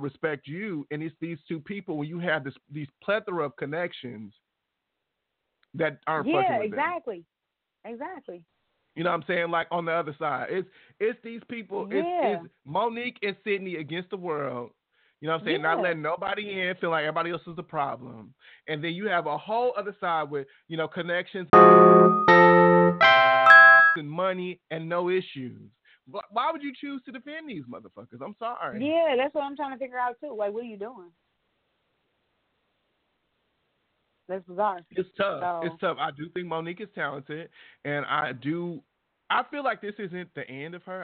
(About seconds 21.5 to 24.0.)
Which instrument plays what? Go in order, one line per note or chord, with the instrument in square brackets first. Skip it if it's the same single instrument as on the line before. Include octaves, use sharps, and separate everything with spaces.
[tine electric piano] F3 G#3 F#4 [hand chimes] D#6
[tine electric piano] F3 A4 A#6
E5 G5 C6
[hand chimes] E6 G#6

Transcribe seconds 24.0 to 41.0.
and money and no issues. Wh- Why would you choose to defend these motherfuckers? I'm sorry. Yeah, that's what I'm trying to figure out too. Like, what are you doing? That's bizarre. It's tough. So- It's tough. I do think Monique is talented, and I do. I feel like this isn't the end of her.